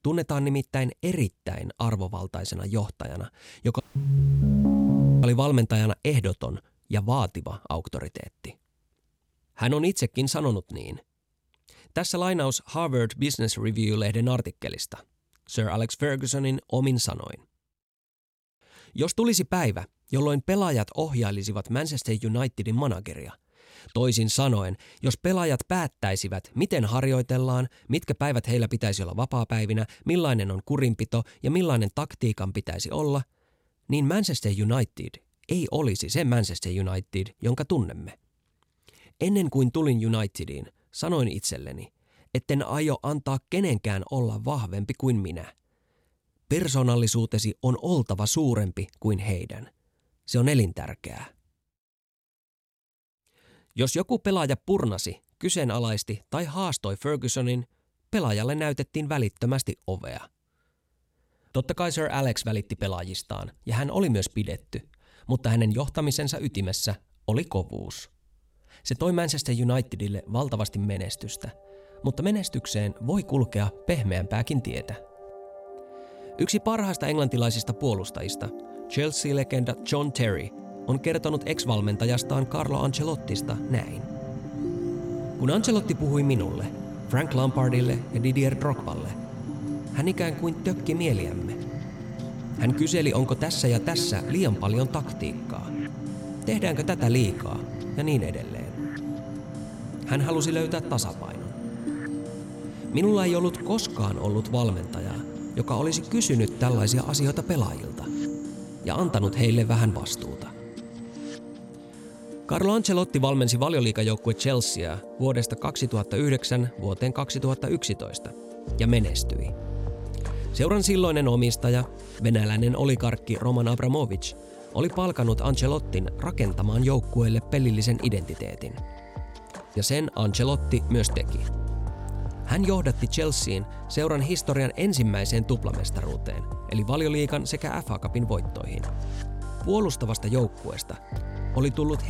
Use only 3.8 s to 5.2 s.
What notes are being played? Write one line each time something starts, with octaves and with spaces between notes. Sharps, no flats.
C#3
C#2
G#3
C#4
C#3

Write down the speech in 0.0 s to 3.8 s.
tunnetaan nimittäin erittäin arvovaltaisena johtajana, joka